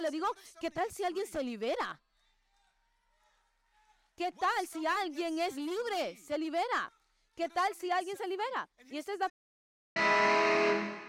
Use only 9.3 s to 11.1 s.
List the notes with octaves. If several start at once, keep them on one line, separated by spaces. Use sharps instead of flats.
G#3 E4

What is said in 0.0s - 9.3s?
le digo? ¿Qué tal si alguien se libera? ¿Qué tal si alguien es libre? Se libera. ¿Qué tal si alguien se libera? Y esa es la